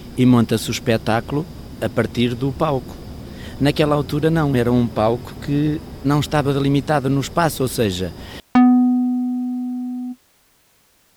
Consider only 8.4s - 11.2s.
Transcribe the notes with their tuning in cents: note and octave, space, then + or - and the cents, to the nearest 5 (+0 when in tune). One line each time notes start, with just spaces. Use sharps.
B3 +15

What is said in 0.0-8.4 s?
e monta-se o espetáculo a partir do palco. Naquela altura não, era um palco que não estava delimitado no espaço, ou seja,